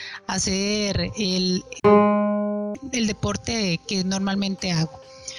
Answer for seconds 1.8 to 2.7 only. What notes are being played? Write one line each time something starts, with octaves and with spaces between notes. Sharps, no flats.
G#3